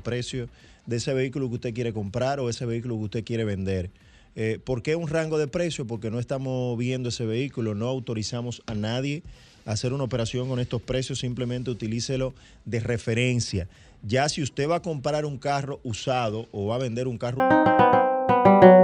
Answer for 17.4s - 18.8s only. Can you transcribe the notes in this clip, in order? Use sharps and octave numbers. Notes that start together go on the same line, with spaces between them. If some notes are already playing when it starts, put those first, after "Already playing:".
Already playing: C4
D#4
C4
B3
C4
B3
G3
F#3